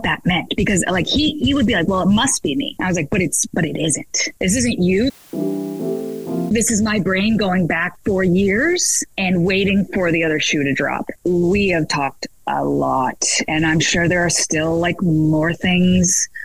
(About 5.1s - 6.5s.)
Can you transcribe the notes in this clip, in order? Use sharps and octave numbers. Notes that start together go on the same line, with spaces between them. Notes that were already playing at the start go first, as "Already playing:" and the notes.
E3 G3 D4
E3 A3 C4 G4
C3 F3 A#3 E4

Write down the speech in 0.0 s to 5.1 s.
that meant because like he he would be like, well, it must be me. I was like, but it's but it isn't. This isn't you.